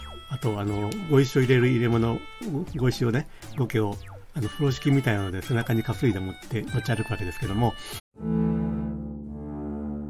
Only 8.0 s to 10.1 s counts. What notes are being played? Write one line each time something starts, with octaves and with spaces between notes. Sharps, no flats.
D2 E3 A3
D2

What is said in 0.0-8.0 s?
あと、あの、ご石を入れる入れ物、ご石をね、ロケを、あの、風呂敷みたいなので背中に担いで持って持ち歩くわけですけども、